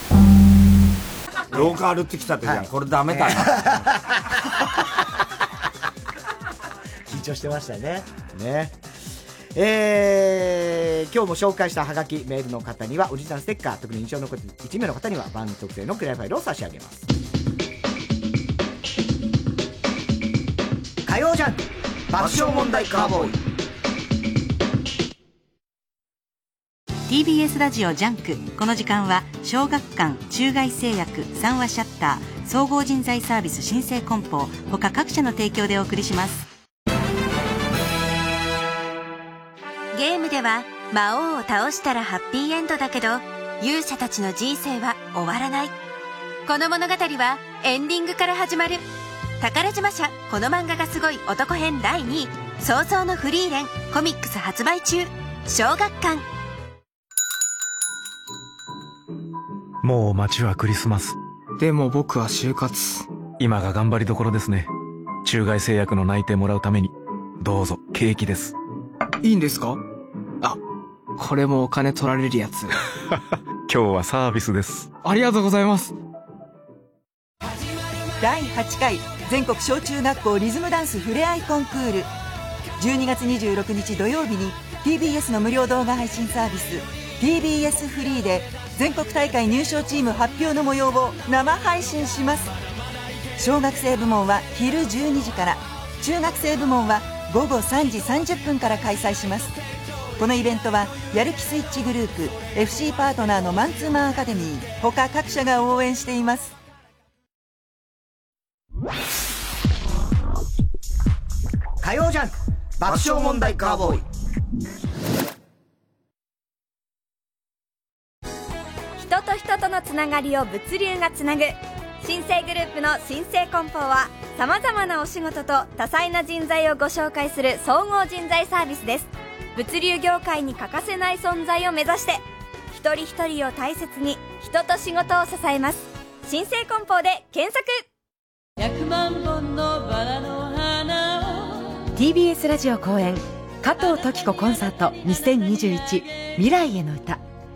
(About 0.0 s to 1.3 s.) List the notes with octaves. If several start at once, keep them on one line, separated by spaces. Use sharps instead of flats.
F1 G3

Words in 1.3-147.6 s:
廊下歩ってきた時は、これダメだな。緊張してましたね。ね。えー、今日も紹介したハガキ、メールの方には、おじさんステッカー、特に印象の残って1名の方には、番組特製のクリアファイルを差し上げます。火曜ジャンク爆笑問題カーボーイ。TBS ラジオジャンク。この時間は小学館中外製薬三和シャッター総合人材サービス新生梱包他各社の提供でお送りします。ゲームでは魔王を倒したらハッピーエンドだけど勇者たちの人生は終わらない。この物語はエンディングから始まる宝島社。この漫画がすごい。男編第2位。早々のフリーレン。コミックス発売中。小学館。もう街はクリスマス。でも僕は就活。今が頑張りどころですね。中外製薬の内定もらうために。どうぞケーキです。いいんですか？あこれもお金取られるやつ。今日はサービスです。ありがとうございます。第8回全国小中学校リズムダンスふれあいコンクール。12月26日土曜日に TBS の無料動画配信サービス TBS フリーで 全国大会入賞チーム発表の模様を生配信します。小学生部門は昼12時から 中学生部門は 午後3時30分から開催します。このイベントはやる気スイッチグループ FC パートナーのマンツーマンアカデミー他各社が応援しています。火曜ジャンク。爆笑問題カーボーイ。人と人とのつながりを物流がつなぐ。新生グループの新生梱包はさまざまなお仕事と多彩な人材をご紹介する総合人材サービスです。物流業界に欠かせない存在を目指して一人一人を大切に人と仕事を支えます。新生梱包で検索。100万本のバラの TBS ラジオ公演 加藤登紀子コンサート2021未来への歌。